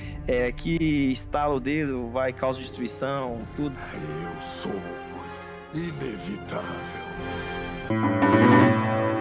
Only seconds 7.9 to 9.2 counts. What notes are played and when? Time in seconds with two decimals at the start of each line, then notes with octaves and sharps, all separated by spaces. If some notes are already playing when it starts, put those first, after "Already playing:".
Already playing: A2
8.03 G2
8.22 G2
8.32 A2
8.42 B2
8.51 G2
8.61 A2